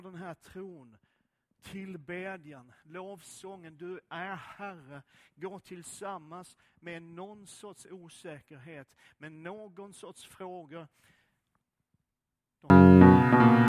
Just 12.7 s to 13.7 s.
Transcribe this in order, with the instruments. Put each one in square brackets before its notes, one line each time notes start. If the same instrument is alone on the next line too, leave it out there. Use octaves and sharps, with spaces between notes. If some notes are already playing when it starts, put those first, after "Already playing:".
Already playing: [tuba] F#2 [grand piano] C#3
[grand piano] B2
B2
A#2